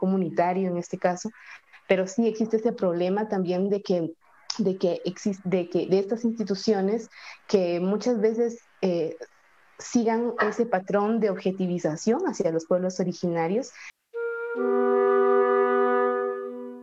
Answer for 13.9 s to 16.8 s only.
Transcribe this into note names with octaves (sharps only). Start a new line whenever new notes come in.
A#4
B3 G4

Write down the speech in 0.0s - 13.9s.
comunitario en este caso, pero sí existe ese problema también de que de que existe de que de estas instituciones que muchas veces eh, sigan ese patrón de objetivización hacia los pueblos originarios